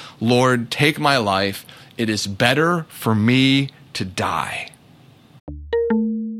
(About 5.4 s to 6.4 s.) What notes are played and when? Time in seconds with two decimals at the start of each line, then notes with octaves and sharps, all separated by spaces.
5.48 D2
5.73 A#4
5.90 A3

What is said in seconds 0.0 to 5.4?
Lord, take my life. It is better for me to die.